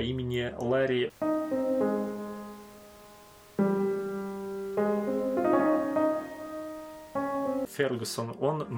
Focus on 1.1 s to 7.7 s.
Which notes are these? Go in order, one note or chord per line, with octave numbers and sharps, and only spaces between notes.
D#4
C4
G#3
G3
G#3
C4
F4
D#4
C#4
D#4
D#4
C#4
C4